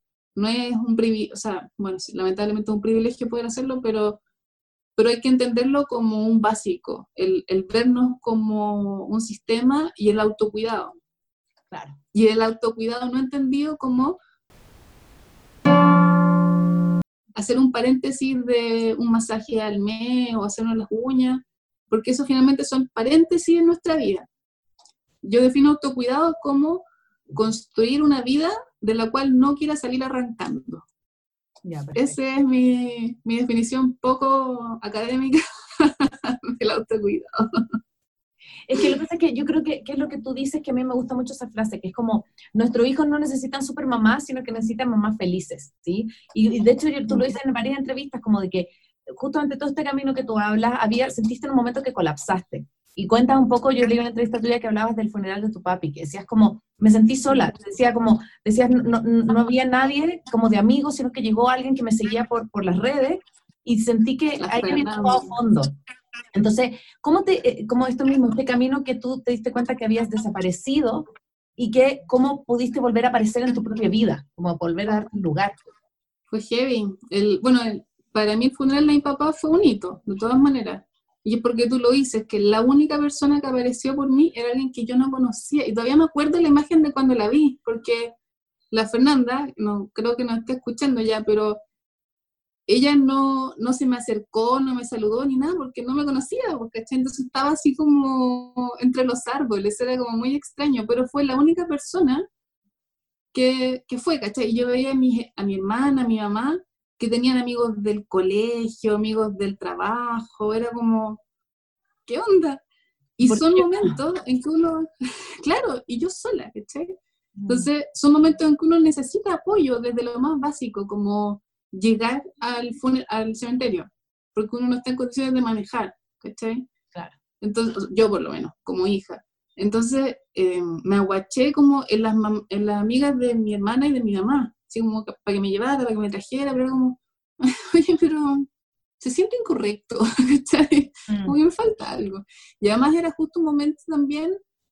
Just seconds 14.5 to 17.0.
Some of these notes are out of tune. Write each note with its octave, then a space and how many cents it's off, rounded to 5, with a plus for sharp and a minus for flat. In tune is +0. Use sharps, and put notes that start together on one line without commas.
F3 +0 D4 -35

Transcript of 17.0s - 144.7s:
hacer un paréntesis de un masaje al mes o hacernos las uñas, porque eso finalmente son paréntesis en nuestra vida. Yo defino autocuidado como construir una vida de la cual no quiera salir arrancando. Esa es mi, mi, definición poco académica del autocuidado. Es que lo que pasa es que yo creo que, que, es lo que tú dices, que a mí me gusta mucho esa frase, que es como, nuestros hijos no necesitan super mamás, sino que necesitan mamás felices, ¿sí? Y, de hecho tú lo dices en varias entrevistas, como de que justamente todo este camino que tú hablas, había, sentiste en un momento que colapsaste. Y cuentas un poco, yo leí una entrevista tuya que hablabas del funeral de tu papi, que decías como, me sentí sola, decía como, decías, no, no, había nadie como de amigos, sino que llegó alguien que me seguía por, por las redes y sentí que alguien había tocado fondo. Entonces, ¿cómo, te, eh, cómo esto mismo, este camino que tú te diste cuenta que habías desaparecido y que cómo pudiste volver a aparecer en tu propia vida, como volver a darte un lugar? Fue heavy. El, bueno, para mí el funeral de mi papá fue un hito, de todas maneras. Y es porque tú lo dices, que la única persona que apareció por mí era alguien que yo no conocía. Y todavía me acuerdo la imagen de cuando la vi, porque la Fernanda, no creo que no esté escuchando ya, pero ella no, no se me acercó, no me saludó ni nada, porque no me conocía, porque entonces estaba así como entre los árboles, era como muy extraño, pero fue la única persona que, que fue, ¿cachai? Y yo veía a mi, a mi hermana, a mi mamá, que tenían amigos del colegio, amigos del trabajo, era como, ¿qué onda? Y son momentos en que uno, claro, y yo sola, ¿cachai? Mm. Entonces, son momentos en que uno necesita apoyo desde lo más básico, como llegar al, al cementerio, porque uno no está en condiciones de manejar, ¿cachai? Claro. Entonces, yo por lo menos, como hija. Entonces, eh, me aguaché como en las, en las amigas de mi hermana y de mi mamá, como para que me llevara, para que me trajera, pero como, oye, pero se siente incorrecto, mm. Como que me falta algo. Y además era justo un momento también